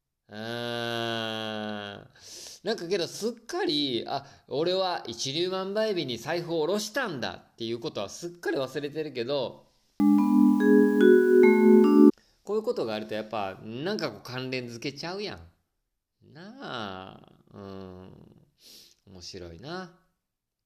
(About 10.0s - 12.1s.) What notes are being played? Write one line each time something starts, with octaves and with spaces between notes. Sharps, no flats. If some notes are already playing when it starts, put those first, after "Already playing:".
Already playing: G#3 D4
B3
G#4
F#4
A3
D4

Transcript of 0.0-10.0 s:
うーん。なんかけどすっかり、あ、俺は一粒万倍日に財布を下ろしたんだっていうことはすっかり忘れてるけど、